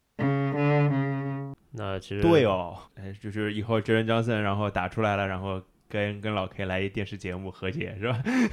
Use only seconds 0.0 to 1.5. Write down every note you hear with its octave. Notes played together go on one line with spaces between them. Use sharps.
C#3
D3
C#3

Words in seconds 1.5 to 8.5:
那其实对哦，哎，就是以后 Jaren Johnson 然后打出来了，然后跟跟老 K 来一电视节目和解是吧？